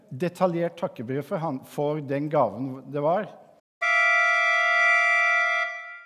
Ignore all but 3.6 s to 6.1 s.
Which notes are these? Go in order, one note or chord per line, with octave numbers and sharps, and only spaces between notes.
E5 F5 D6